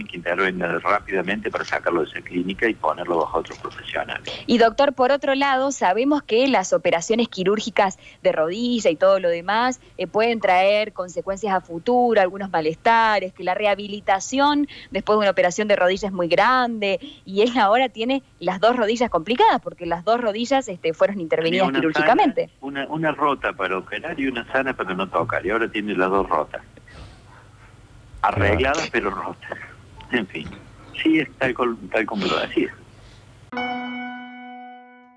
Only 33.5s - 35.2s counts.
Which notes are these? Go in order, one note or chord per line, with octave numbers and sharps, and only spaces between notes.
B3 F#5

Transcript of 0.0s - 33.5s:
que intervenga rápidamente para sacarlo de esa clínica y ponerlo bajo otro profesional. Y doctor, por otro lado, sabemos que las operaciones quirúrgicas de rodilla y todo lo demás eh, pueden traer consecuencias a futuro, algunos malestares, que la rehabilitación después de una operación de rodilla es muy grande y él ahora tiene las dos rodillas complicadas porque las dos rodillas este, fueron intervenidas una quirúrgicamente. sana, una, una rota para operar y una sana para no tocar. Y ahora tiene las dos rotas. Arregladas pero rotas. En fin. Sí, es tal, col- tal como lo decía.